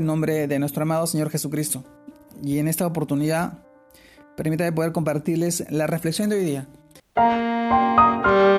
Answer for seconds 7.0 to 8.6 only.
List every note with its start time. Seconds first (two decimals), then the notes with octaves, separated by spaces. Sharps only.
7.17 A#3 F5 A#5
7.71 G5 C6
7.98 A#5 D#6
8.24 G3 C6 F6